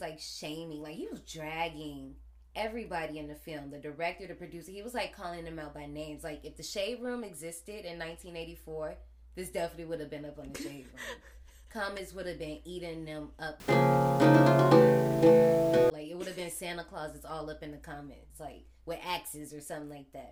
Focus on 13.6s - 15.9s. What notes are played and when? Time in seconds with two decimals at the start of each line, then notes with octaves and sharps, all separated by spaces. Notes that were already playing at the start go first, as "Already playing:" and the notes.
13.68 C#3 F3 A#3 G#4
14.20 C#3 F3 A#3 D#4
14.34 E4
14.46 F4
14.59 F#4
14.71 E3 A3 G4
15.22 E3 A3
15.73 B2 F#4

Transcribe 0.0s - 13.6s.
like shaming, like he was dragging everybody in the film, the director, the producer. He was like calling them out by names. Like if the Shade Room existed in 1984, this definitely would have been up on the Shade Room comments would have been eating them up.